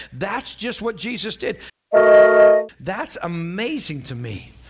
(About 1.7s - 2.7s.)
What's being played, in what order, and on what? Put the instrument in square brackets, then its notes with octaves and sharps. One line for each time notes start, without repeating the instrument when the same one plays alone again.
[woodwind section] A3 F#4 A#4 D#5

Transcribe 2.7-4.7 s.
That's amazing to me.